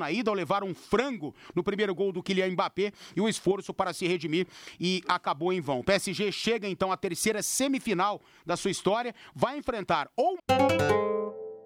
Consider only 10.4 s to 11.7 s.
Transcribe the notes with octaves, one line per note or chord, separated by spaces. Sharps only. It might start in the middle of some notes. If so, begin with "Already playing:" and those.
C4
C#4
E4
D3
G#3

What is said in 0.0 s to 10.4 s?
na ida ao levar um frango no primeiro gol do Kylian Mbappé e o esforço para se redimir e acabou em vão. O PSG chega então à terceira semifinal da sua história, vai vai enfrentar ou o